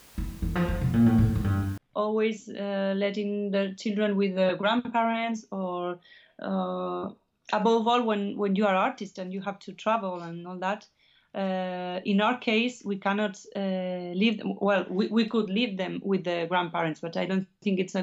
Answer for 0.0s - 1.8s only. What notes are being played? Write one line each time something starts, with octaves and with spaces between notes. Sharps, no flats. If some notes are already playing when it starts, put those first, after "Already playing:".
E3
E3
F3
F3
B2
A#2
A2
A2
G#2
G2